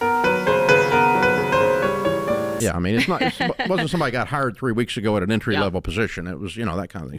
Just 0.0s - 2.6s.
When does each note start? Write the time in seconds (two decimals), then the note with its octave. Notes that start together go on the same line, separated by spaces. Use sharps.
0.01 B3 A#4
0.24 F#3 B4
0.46 C#3 C5
0.69 C#3 B4
0.92 B3 A#4
1.15 F#3
1.23 B4
1.37 C#3
1.52 C5
1.60 C#3
1.82 G3 C#5
2.05 E3 C#5
2.28 A2 D5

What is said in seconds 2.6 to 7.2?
Yeah, I mean, it's not. It wasn't somebody got hired three weeks ago at an entry level position. It was, you know, that kind of thing.